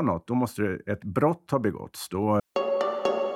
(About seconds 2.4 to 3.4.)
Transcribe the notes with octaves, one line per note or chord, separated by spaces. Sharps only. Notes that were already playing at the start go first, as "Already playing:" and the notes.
C#5
D5
C#5